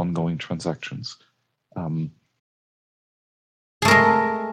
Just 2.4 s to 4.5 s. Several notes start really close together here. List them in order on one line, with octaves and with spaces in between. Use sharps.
G#4 A3 A#4 G#3